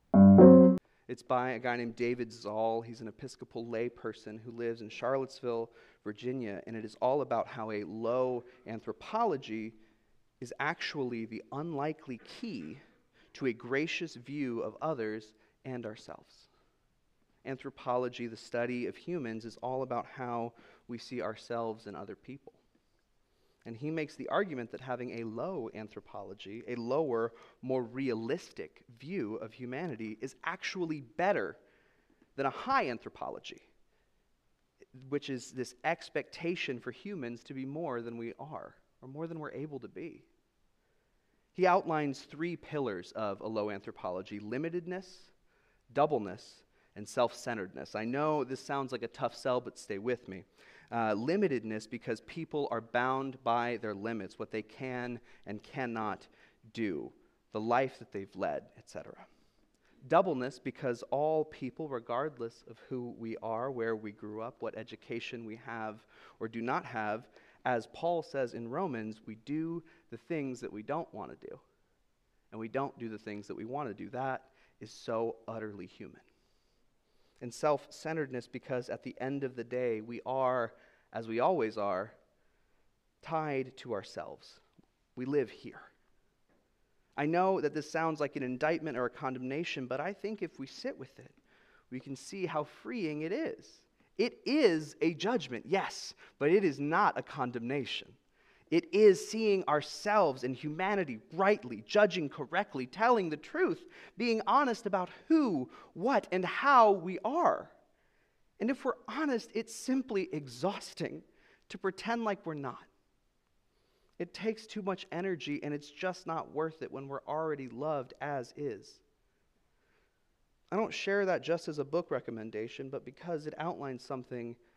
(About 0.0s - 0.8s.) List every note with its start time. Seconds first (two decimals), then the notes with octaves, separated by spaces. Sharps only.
0.14 G2
0.38 F#3 C4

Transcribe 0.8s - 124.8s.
It's by a guy named David Zahl. He's an Episcopal layperson who lives in Charlottesville, Virginia, and it is all about how a low anthropology is actually the unlikely key to a gracious view of others and ourselves. Anthropology, the study of humans, is all about how we see ourselves and other people. And he makes the argument that having a low anthropology, a lower, more realistic view of humanity, is actually better than a high anthropology, which is this expectation for humans to be more than we are, or more than we're able to be. He outlines three pillars of a low anthropology limitedness, doubleness, and self centeredness. I know this sounds like a tough sell, but stay with me. Uh, limitedness because people are bound by their limits, what they can and cannot do, the life that they've led, etc. Doubleness because all people, regardless of who we are, where we grew up, what education we have or do not have, as Paul says in Romans, we do the things that we don't want to do. And we don't do the things that we want to do. That is so utterly human and self centeredness because at the end of the day, we are, as we always are, tied to ourselves. We live here. I know that this sounds like an indictment or a condemnation, but I think if we sit with it, we can see how freeing it is. It is a judgment, yes, but it is not a condemnation. It is seeing ourselves and humanity rightly, judging correctly, telling the truth, being honest about who, what, and how we are. And if we're honest, it's simply exhausting to pretend like we're not. It takes too much energy, and it's just not worth it when we're already loved as is. I don't share that just as a book recommendation, but because it outlines something